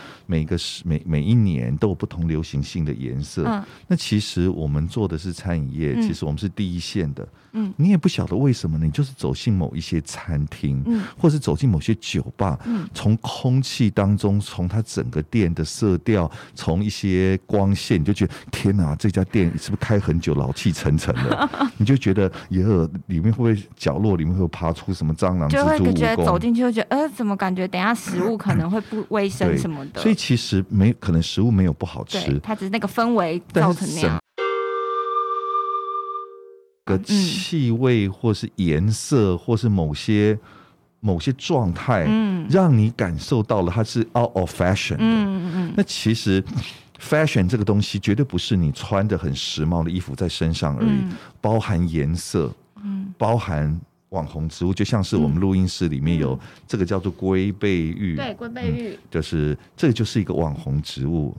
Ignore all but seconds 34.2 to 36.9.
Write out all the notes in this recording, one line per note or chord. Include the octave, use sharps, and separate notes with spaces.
G4 A#4 C5 D6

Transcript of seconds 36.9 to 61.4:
整个气味或是颜色或是某些 某些状态，嗯，让你感受到了它是 out of fashion 的。嗯嗯那其实 fashion 这个东西绝对不是你穿的很时髦的衣服在身上而已，包含颜色，嗯，包含。网红植物就像是我们录音室里面有这个叫做龟背玉，对，龟背玉就是这个就是一个网红植物。